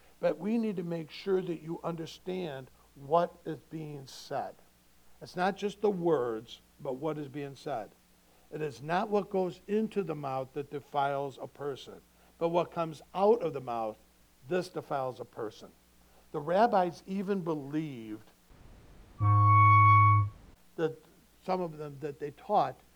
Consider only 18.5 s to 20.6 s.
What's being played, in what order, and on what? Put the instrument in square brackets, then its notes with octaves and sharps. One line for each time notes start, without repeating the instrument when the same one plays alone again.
[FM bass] G#2 [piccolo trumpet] C#6